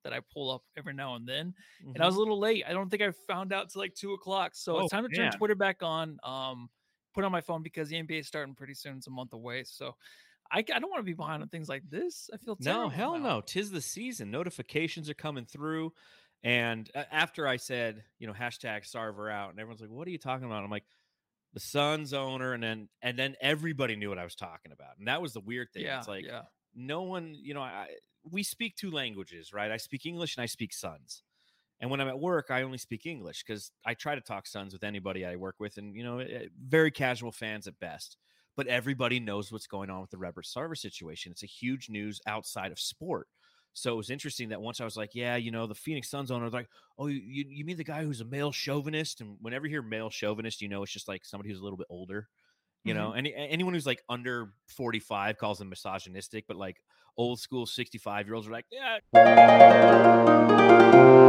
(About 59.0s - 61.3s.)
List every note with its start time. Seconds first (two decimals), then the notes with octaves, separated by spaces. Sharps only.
59.15 A#2 C#5 F5
59.25 D#5 G5
59.37 F5 G#5
59.48 D#5 G5
59.60 C#5 F5
59.70 C5 D#5
59.82 F4
59.88 G#4
59.92 G4
60.04 F4
60.27 D#4
60.49 G#4
60.58 G4
60.69 F4
60.80 G4
60.92 C3 F4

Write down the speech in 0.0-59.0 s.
that i pull up every now and then and i was a little late i don't think i found out till like two o'clock so Mm-hmm. Oh, it's time to man. turn twitter back on um put on my phone because the nba is starting pretty soon it's a month away so i, I don't want to be behind on things like this i feel no, hell now. no. Tis the season. Notifications are coming through. And uh, after I said, you know, hashtag Sarver out, and everyone's like, "What are you talking about?" I'm like, "The Suns owner," and then and then everybody knew what I was talking about, and that was the weird thing. yeah it's like yeah no one, you know, I we speak two languages, right? I speak English and I speak Suns. And when I'm at work, I only speak English because I try to talk Suns with anybody I work with, and you know, eh, very casual fans at best. But everybody knows what's going on with the Robert Sarver situation. It's a huge news outside of sport. So it was interesting that once I was like, yeah, you know, the Phoenix Suns owner was like, oh, you, you mean the guy who's a male chauvinist? And whenever you hear male chauvinist, you know, it's just like somebody who's a little bit older. You know, any anyone who's like under 45 calls them misogynistic, but like old school 65 year olds are like, yeah,